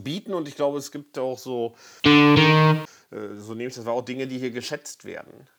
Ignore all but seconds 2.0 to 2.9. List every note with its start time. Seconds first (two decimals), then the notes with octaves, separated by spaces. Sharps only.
2.06 D3
2.37 D#3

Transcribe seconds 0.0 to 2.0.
bieten und ich glaube, es gibt auch so,